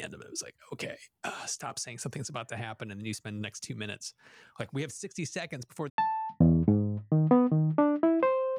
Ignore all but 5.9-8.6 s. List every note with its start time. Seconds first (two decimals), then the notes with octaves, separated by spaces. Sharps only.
5.98 A5
6.40 E2
6.68 G#2
7.12 D#3
7.31 B3
7.52 D#3
7.78 D4
8.03 E4
8.23 C5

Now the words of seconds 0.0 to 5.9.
end of it. It was like, okay, uh, stop saying something's about to happen. And then you spend the next two minutes, like, we have 60 seconds before